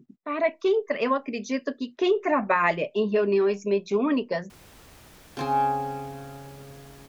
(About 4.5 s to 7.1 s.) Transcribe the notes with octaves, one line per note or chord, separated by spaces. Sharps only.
C#3 C4 G#4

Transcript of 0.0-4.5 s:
para quem eu acredito que quem trabalha em reuniões mediúnicas,